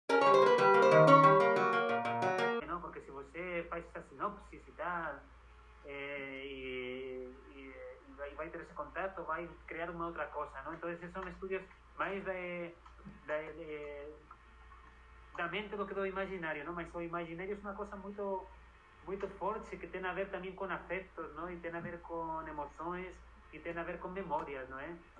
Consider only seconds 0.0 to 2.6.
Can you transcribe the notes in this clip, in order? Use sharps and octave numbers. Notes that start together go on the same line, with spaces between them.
C#4 A#4
G3 C#5
C5
A#3 B4
G3 B4
A#3
C5
D#3
C#4 C#5
G3
A#3
F#3
A#3
A#2
A#2
F#3
A#3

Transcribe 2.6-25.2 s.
E não? Porque se você faz essa sinopse e tal, eh, e, e, e vai, vai ter esse contato, vai criar uma outra coisa, não? Então, esses são estudos mais de, de, de da mente do que do imaginário, não? Mas o imaginário é uma coisa muito muito fortes que tem a ver também com afetos, não? E tem a ver com emoções e tem a ver com memórias, não é?